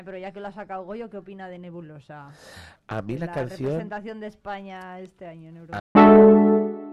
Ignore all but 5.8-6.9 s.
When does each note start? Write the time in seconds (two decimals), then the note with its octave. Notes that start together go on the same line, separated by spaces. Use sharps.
5.95 G#3 D4 F#4 A4 E5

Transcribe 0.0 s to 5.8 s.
pero ya que lo ha sacado Goyo, ¿qué opina de Nebulosa? A mí De la, la canción... representación de España este año en Eurovisión.